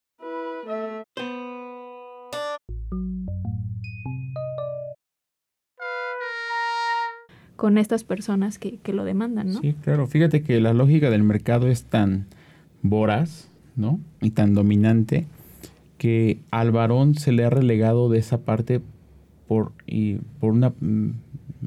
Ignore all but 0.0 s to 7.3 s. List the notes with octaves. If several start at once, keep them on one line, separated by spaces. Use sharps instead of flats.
E4 B4
A3 E5
B3 C5
D4
A1
F#3
F#2
A2
D#7
C3
D#5
D5
B4 F5
A#4
A#5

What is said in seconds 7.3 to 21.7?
con estas personas que, que lo demandan, ¿no? Sí, claro. Fíjate que la lógica del mercado es tan voraz, ¿no? Y tan dominante que al varón se le ha relegado de esa parte por, y por una mm,